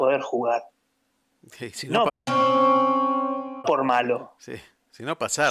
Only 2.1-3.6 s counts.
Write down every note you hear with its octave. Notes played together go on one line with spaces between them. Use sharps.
C4 C#4